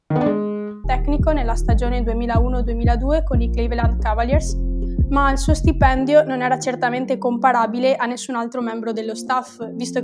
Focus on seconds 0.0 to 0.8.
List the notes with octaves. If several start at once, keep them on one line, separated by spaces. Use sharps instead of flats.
D#3
B3
D4
G#3